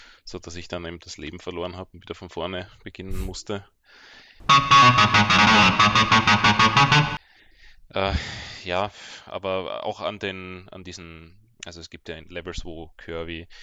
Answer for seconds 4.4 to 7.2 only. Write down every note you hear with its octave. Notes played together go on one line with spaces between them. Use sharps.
C#3
C#3
B2
G#2
G#2
F#2
G#2
A2
G#2
F#2
G#2
A2
A2
G#2
G#2
A2
C#3
D3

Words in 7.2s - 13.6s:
Äh, ja, aber auch an den, an diesen, also es gibt ja Levels, wo Kirby